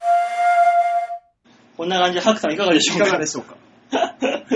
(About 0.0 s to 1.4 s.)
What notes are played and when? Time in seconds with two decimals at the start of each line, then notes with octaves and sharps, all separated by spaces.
0.01 F5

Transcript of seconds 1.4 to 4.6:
こんな感じで、ハクさんいかがでしょいうか？かがでしょうか？